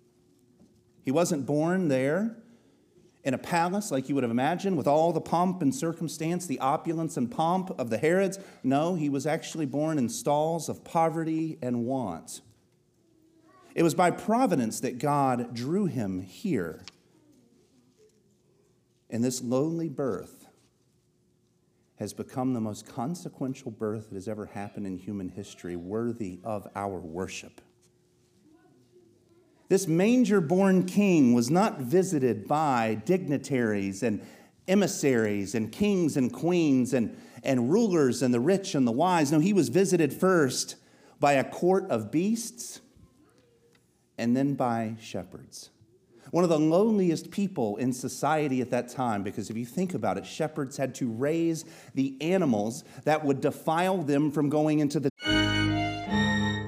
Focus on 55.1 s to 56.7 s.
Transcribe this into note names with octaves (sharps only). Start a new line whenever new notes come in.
G#1 G#3 D#4 G#4 F#6 C#7
F5
D2 G#2 A4 A#6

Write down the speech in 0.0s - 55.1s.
He wasn't born there in a palace like you would have imagined with all the pomp and circumstance, the opulence and pomp of the Herods. No, he was actually born in stalls of poverty and want. It was by providence that God drew him here. And this lonely birth has become the most consequential birth that has ever happened in human history, worthy of our worship. This manger born king was not visited by dignitaries and emissaries and kings and queens and, and rulers and the rich and the wise. No, he was visited first by a court of beasts and then by shepherds. One of the loneliest people in society at that time, because if you think about it, shepherds had to raise the animals that would defile them from going into the